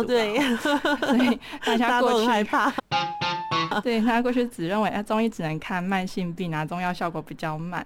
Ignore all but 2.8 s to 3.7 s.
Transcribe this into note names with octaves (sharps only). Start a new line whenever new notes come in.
F3 G#5
F3 A5
E3 C#6